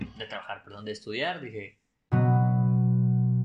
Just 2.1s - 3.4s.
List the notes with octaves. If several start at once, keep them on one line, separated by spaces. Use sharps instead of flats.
B2 F#3 B3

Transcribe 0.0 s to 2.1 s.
de trabajar, perdón, de estudiar, dije,